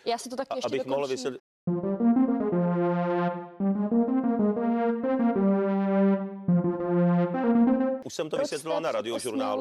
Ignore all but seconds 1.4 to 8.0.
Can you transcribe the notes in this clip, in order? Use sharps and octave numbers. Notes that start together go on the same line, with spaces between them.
F3
G3
A#3
C4
A#3
G#3
F3
G3
G#3
A#3
C4
A#3
G#3
A#3
C4
A#3
G3
F3
F3
F3
C4
A#3
A#3
C4
C4